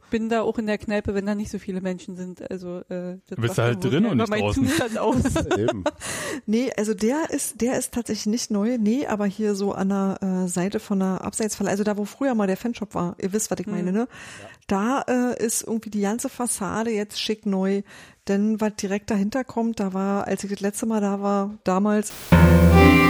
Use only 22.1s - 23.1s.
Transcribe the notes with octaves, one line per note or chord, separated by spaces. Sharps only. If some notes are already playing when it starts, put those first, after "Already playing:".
E2 F3
C4 D4 G4